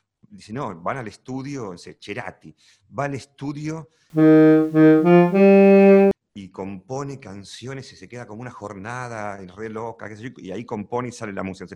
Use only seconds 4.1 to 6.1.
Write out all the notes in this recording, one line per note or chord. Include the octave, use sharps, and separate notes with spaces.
D#3
D#3
F3
G3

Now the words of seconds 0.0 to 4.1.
dicen, no, van al estudio, Cherati, va al estudio